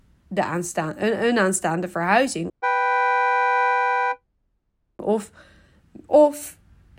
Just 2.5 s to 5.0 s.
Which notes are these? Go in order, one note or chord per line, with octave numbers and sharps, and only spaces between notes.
B4 G5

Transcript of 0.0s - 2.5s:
de aanstaan, een, een aanstaande verhuizing?